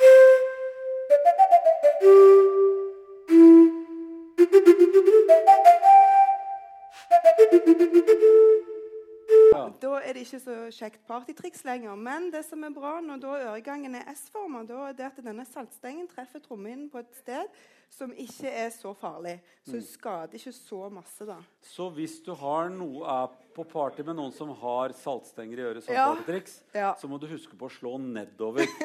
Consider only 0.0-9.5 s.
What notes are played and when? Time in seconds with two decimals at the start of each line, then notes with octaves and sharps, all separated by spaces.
0.01 C5
1.10 D5
1.25 F5
1.38 G5
1.51 F5
1.65 E5
1.83 D5
2.02 G4
3.30 E4
4.38 F4
4.52 G4
4.66 F4
4.79 F4
4.93 G4
5.06 G4
5.11 A4
5.29 E5
5.47 G5
5.65 F5
5.84 G5
7.11 F5
7.24 E5
7.38 A4
7.52 F4
7.66 E4
7.79 F4
7.94 F4
8.07 A4
8.20 A4
9.30 A4